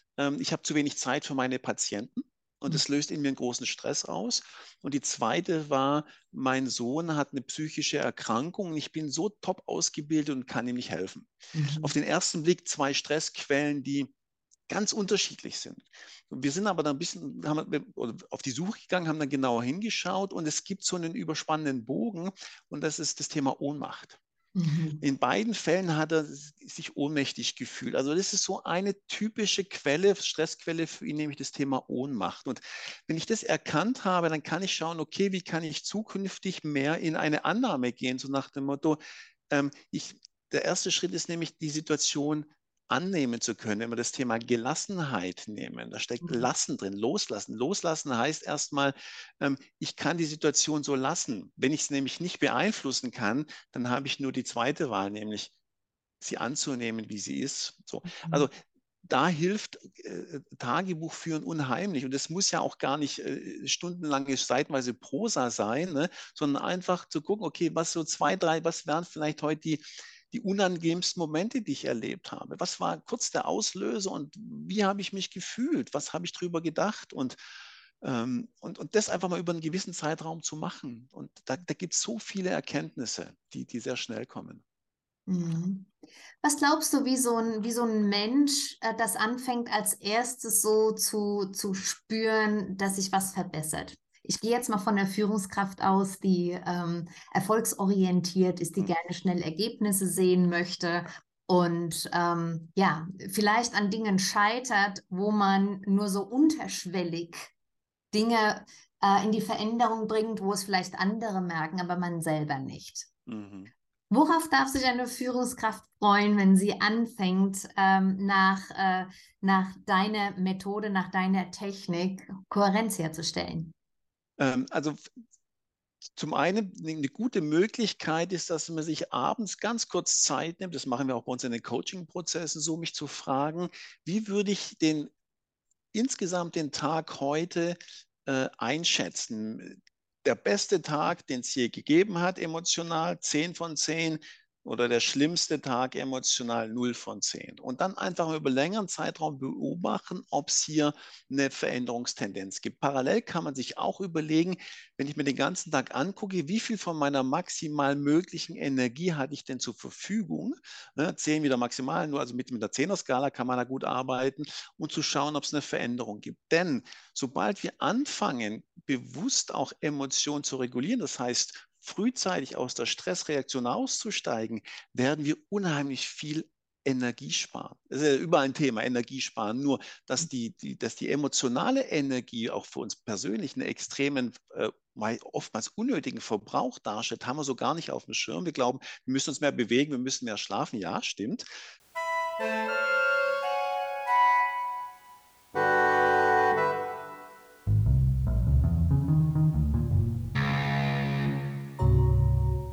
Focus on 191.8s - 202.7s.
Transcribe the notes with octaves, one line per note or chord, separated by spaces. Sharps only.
E5 B5
A3 C5 A5
C#5 F6
F#5 G#5
F#5 B5
G2 D3 F#4 G4 B4 F#5
B4 E5
G#1
C2
A#1
C#2
E2
C#3
D#3
D#3
D2
A#2
F#1
C#2
C#2 G#2 C3 F#4 C#5 A#5